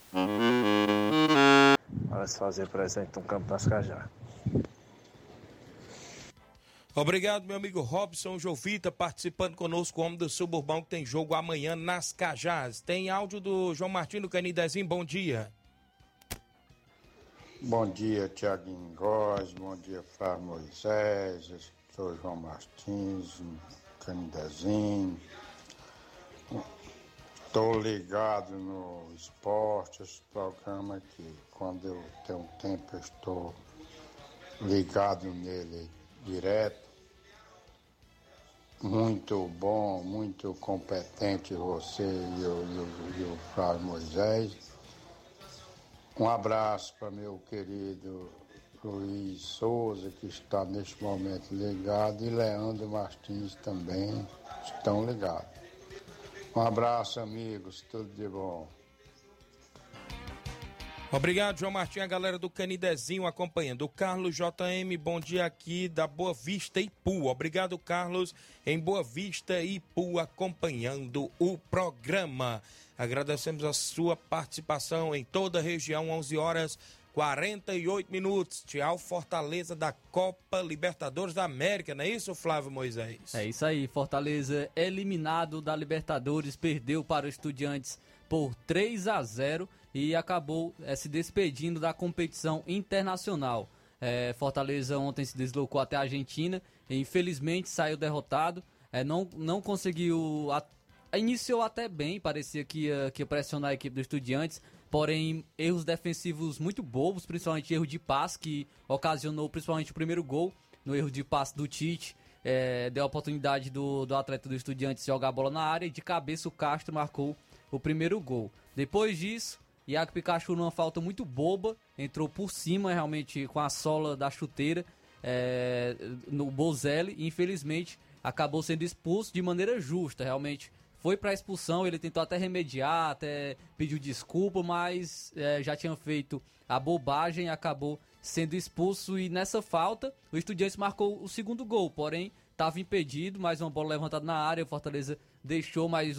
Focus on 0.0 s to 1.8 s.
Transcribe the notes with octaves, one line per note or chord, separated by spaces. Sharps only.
F#2
G#2
A#2
B2
G#2
G#2
D#3
D#3
C#3